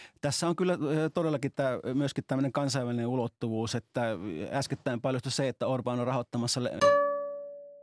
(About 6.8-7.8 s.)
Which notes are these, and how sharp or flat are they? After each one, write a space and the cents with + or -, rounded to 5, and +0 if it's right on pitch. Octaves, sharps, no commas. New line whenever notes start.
D5 -40